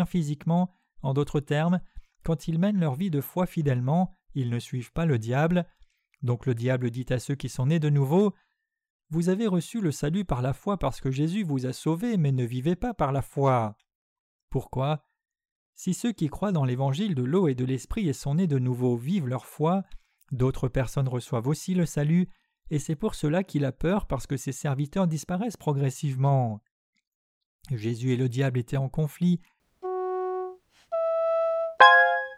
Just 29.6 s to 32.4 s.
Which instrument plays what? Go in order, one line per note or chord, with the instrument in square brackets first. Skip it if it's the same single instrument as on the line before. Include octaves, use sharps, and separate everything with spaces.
[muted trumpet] F#4
E5
[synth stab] C5 G#5 G#6 [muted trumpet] F5